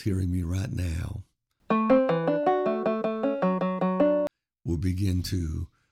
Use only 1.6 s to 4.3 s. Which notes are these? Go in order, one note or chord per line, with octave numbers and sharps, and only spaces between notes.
A3
C4
E3
D4
F#4
A3
A3
A3
C#4
F#3
F#3
F#3
D4